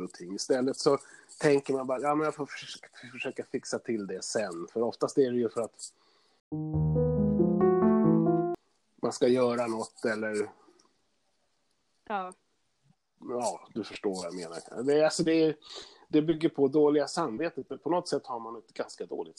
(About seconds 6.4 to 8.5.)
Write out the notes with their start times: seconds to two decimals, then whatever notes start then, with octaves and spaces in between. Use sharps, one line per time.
6.52 D#3
6.74 D#2
6.95 B3
7.17 G#3
7.39 F3
7.60 F#4
7.82 A3
8.04 E3
8.26 F4